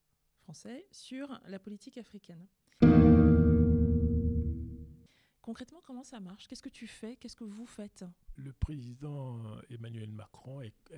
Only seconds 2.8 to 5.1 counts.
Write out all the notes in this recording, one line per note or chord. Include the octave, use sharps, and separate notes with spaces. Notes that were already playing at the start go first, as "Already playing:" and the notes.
D1 E2 D#3 A#3